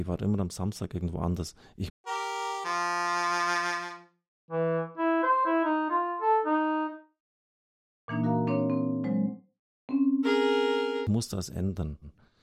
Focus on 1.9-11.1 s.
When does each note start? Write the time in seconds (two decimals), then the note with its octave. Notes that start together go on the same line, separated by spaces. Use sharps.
2.07 G4 A#4
2.65 F3
4.51 E3
4.98 E4
5.23 C5
5.46 E4
5.64 D#4
5.90 F4
6.21 A4
6.45 D#4
8.08 A#2 E3 A#3 D4 D#4
8.24 F#4 A#4 F5 A#5
8.47 C4 D4 C#5
8.70 C4
9.04 F#3 G#3 C5
9.89 C4 C#4
10.23 G#4 A#4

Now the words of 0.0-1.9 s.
Ich war immer am Samstag irgendwo anders. Ich